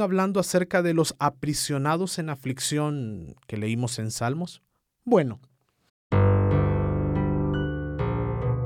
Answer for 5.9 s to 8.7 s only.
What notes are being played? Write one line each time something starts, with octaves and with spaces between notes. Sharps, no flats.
G1
D2
G3
F#6
A#1
B2